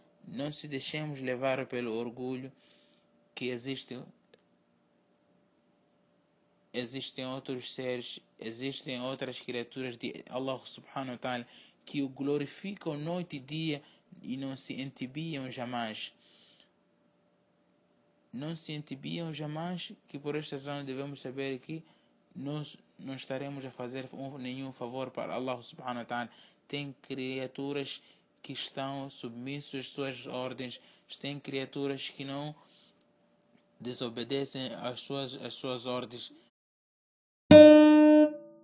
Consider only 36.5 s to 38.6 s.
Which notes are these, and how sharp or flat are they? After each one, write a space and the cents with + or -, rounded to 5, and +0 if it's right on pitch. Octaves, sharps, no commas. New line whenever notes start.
D#4 -45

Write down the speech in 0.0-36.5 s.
não se deixemos levar pelo orgulho que existem existem outros seres, existem outras criaturas de Allah subhanahu wa ta'ala que o glorificam noite e dia e não se entibiam jamais. Não se entibiam jamais, que por esta razão devemos saber que nós não estaremos a fazer nenhum favor para Allah subhanahu wa ta'ala. Tem criaturas que estão submissos às suas ordens, tem criaturas que não desobedecem às suas, às suas ordens,